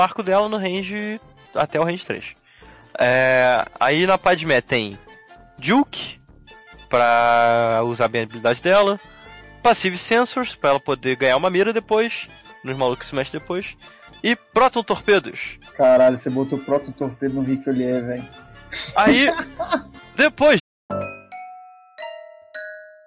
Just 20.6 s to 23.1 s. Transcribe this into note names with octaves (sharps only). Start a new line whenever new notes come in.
G1 D5 E6
D#7
F#5
D#5 E5 A#5
D#5 F#6 G#6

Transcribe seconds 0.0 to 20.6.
arco dela no range até o range 3. É, aí na Padmé tem Duke pra usar bem a habilidade dela, Passive Sensors pra ela poder ganhar uma mira depois, nos malucos que se mexem depois, e Proton Torpedos. Caralho, você botou o Proto Torpedo no Rick Ollier, velho. Aí, depois